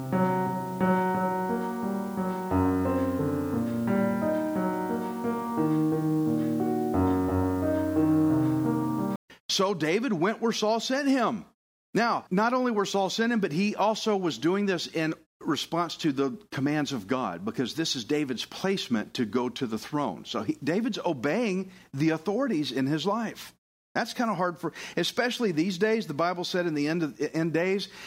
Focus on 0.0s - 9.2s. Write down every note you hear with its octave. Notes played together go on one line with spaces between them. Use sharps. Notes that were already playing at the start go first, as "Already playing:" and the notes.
Already playing: C3
F#3
F#3
F#3
F#3
A#3
G3
F#3
F#2
C4
D3
A#2
G3
D#4
F#3
A#3
A#3
D#3
D#3
A#2
F#4
F#2
F#2
D#4
D#3
C3
A#3
G3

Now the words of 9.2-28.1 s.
So David went where Saul sent him. Now, not only where Saul sent him, but he also was doing this in response to the commands of God because this is David's placement to go to the throne. So he, David's obeying the authorities in his life. That's kind of hard for, especially these days. The Bible said in the end of end days,